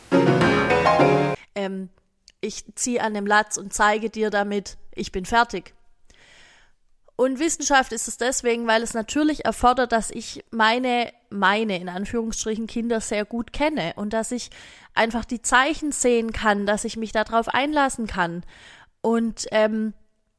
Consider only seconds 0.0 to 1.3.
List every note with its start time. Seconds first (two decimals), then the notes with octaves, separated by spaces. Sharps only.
0.12 C#3 F3 F#3 C#4 A#4
0.26 A#2 E3 F#3 B3 F4 F#4
0.41 A#1 F2 G#3 C#4 G6
0.70 E2 B4 F#5 C#7 D#7
0.85 D#5 F5 G5 G#5 C6
0.99 D3 F#3 G#4 C5 F5 D7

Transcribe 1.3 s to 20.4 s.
ähm, ich ziehe an dem Latz und zeige dir damit, ich bin fertig. Und Wissenschaft ist es deswegen, weil es natürlich erfordert, dass ich meine, meine, in Anführungsstrichen, Kinder sehr gut kenne und dass ich einfach die Zeichen sehen kann, dass ich mich darauf einlassen kann und ähm,